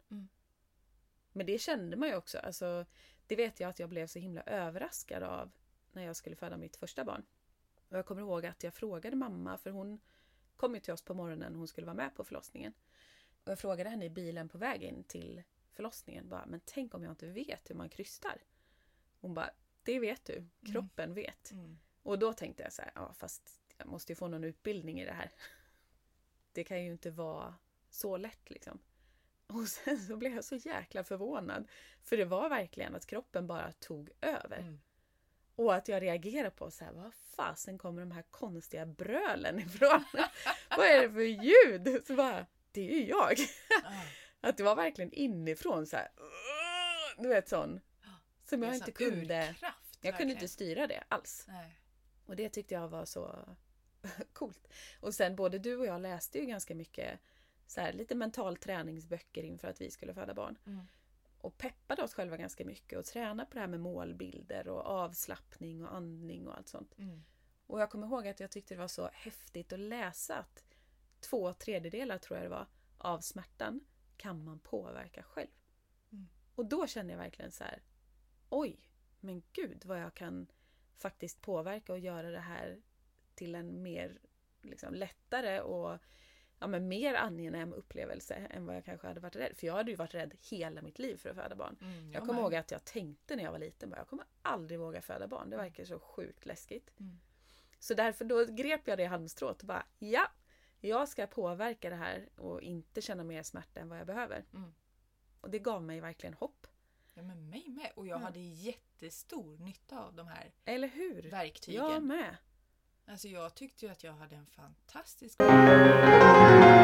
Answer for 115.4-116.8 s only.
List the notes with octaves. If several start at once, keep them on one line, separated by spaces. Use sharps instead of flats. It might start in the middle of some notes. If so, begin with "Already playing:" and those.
Already playing: G#3 C4 D#5
C3
C3 C#5
C4
C4 G#4
A#4
F#3 C5
G#4
A#2
F#4
A#2 F4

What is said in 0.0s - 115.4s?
Mm. Men det kände man ju också. Alltså, det vet jag att jag blev så himla överraskad av när jag skulle föda mitt första barn. Och jag kommer ihåg att jag frågade mamma, för hon kom ju till oss på morgonen hon skulle vara med på förlossningen. Och jag frågade henne i bilen på väg in till förlossningen. Bara, men tänk om jag inte vet hur man krystar? Hon bara, det vet du. Kroppen vet. Mm. Och då tänkte jag så här, ja fast jag måste ju få någon utbildning i det här. Det kan ju inte vara så lätt liksom. Och sen så blev jag så jäkla förvånad. För det var verkligen att kroppen bara tog över. Mm. Och att jag reagerade på så här, vad fasen kommer de här konstiga brölen ifrån? vad är det för ljud? Så bara, det är ju jag. Att det var verkligen inifrån så här. Du vet sån. Som jag inte kunde. urkraft, Jag kunde inte styra det alls. Nej. Och det tyckte jag var så coolt. Och sen både du och jag läste ju ganska mycket så här, lite mental träningsböcker inför att vi skulle föda barn. Mm. Och peppade oss själva ganska mycket och träna på det här med målbilder och avslappning och andning och allt sånt. Mm. Och jag kommer ihåg att jag tyckte det var så häftigt att läsa att två tredjedelar, tror jag det var, av smärtan kan man påverka själv. Mm. Och då kände jag verkligen så här, oj, men gud vad jag kan faktiskt påverka och göra det här till en mer liksom, lättare och ja, men mer angenäm upplevelse än vad jag kanske hade varit rädd. För jag hade ju varit rädd hela mitt liv för att föda barn. Mm, Jag kommer ihåg att jag tänkte när jag var liten, bara, jag kommer aldrig våga föda barn. Det verkar så sjukt läskigt. Mm. Så därför då grep jag det halmstrået och bara, ja, jag ska påverka det här och inte känna mer smärta än vad jag behöver. Mm. Och det gav mig verkligen hopp. Ja, men mig med. Och jag Ja. hade jättestor nytta av de här Eller hur? verktygen. Jag med. Alltså jag tyckte ju att jag hade en fantastisk